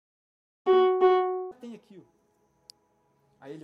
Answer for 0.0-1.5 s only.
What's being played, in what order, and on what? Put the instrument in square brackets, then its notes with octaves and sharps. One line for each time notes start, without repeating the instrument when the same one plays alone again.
[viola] F#4
F#4